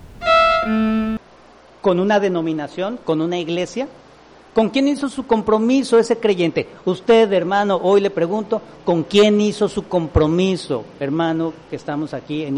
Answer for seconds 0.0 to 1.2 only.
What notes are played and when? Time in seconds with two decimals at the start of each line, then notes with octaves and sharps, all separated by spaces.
0.23 E5 F5
0.65 A3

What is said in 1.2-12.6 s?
¿Con una denominación? ¿Con una iglesia? ¿Con quién hizo su compromiso ese creyente? Usted, hermano, hoy le pregunto, ¿con quién hizo su compromiso, hermano, que estamos aquí en